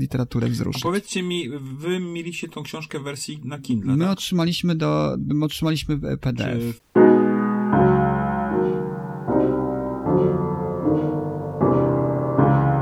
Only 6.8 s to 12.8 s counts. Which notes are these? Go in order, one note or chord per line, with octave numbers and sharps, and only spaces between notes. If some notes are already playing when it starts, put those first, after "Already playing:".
B2 G#3 B3 D#4
C#2 C#3 F#3
D#2 D#3 F#3
C2 B2 G3 C4 D#4
G1 F2 D3 F#3
G1 G2 D#3
E1 E2 C3 E3
C#2 C#3 E3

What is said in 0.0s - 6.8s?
literaturę, A wzruszyć. powiedzcie mi, wy mieliście tą książkę w wersji na Kindle, My tak? otrzymaliśmy do, my otrzymaliśmy e, PDF.